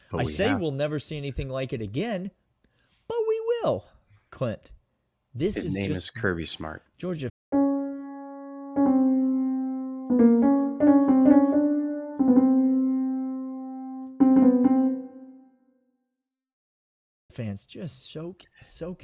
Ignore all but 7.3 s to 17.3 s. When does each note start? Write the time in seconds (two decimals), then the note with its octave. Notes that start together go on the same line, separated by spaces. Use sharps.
7.52 C#4
8.76 C#4
8.86 C4
10.10 B3
10.19 A#3
10.42 C#4
10.80 D4
10.87 C#4
11.08 C4
11.25 D4
11.30 C#4
11.52 D4
12.19 C4
12.28 B3
12.36 C4
14.20 C4
14.36 C4
14.42 B3
14.64 C4